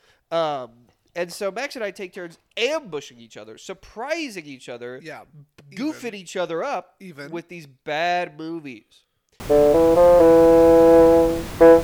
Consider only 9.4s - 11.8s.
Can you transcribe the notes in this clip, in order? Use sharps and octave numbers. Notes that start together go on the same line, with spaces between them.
D3
E3
F3
E3
E3